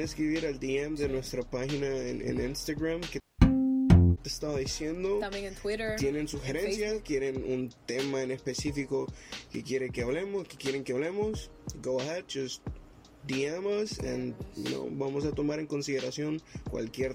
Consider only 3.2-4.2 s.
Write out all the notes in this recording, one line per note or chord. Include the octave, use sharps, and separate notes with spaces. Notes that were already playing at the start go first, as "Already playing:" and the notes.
C4
F2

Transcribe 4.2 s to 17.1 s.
te estaba diciendo. También en Twitter. Tienen en sugerencias, quieren un tema en específico que quieren que hablemos, que quieren que hablemos. Go ahead, just DM us and you know, vamos a tomar en consideración cualquier